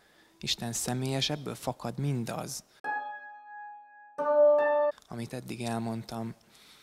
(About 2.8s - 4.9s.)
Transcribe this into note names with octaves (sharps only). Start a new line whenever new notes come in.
G#5
D4
A5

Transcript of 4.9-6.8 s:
amit eddig elmondtam.